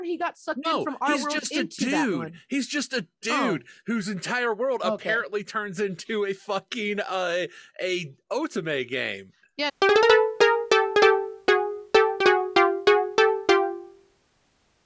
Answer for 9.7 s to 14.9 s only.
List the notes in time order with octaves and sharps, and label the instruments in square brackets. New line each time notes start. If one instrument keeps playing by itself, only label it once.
[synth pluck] G4
G#4
A4
A#4
A4 B4
G#4 A#4
G4 A4
G#4
G4 A4
F#4 G#4
G4 A4
G4
F#4 G#4
F4 G4
F#4 G#4
G4 A4
F4 G4